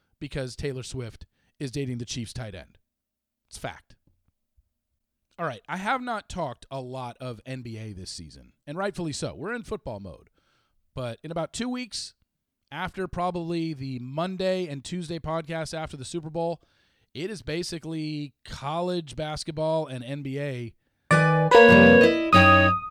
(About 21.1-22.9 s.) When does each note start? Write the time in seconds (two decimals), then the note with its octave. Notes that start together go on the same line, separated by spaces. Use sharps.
21.11 D#3 B4 D5 G#5
21.51 A#3 B4 C#5
21.69 F2 C3 G3
22.01 E4 D#5
22.33 F#2 D#4 C#5 G5 D#6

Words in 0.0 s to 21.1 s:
because Taylor Swift is dating the Chiefs tight end. It's fact. All right, I have not talked a lot of NBA this season, and rightfully so. We're in football mode. But in about two weeks, after probably the Monday and Tuesday podcast after the Super Bowl, it is basically college basketball and NBA